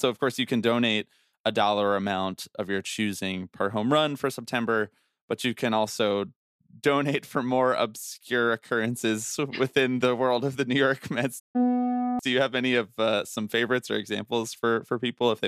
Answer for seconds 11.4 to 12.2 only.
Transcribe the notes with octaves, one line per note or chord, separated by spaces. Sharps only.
B3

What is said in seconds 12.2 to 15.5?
Do you have any of uh, some favorites or examples for for people if they